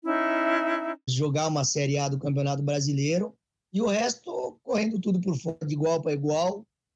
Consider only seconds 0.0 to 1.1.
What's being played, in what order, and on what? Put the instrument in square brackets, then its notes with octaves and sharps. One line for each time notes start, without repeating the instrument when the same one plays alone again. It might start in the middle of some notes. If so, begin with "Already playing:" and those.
[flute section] C#4 D#4 E4 E5